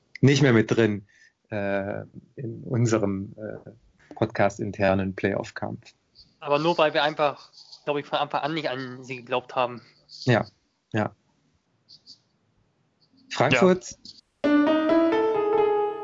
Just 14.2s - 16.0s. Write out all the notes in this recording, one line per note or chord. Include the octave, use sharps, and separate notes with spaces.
D4
D#4
E4
A4
G#4
A4
G#4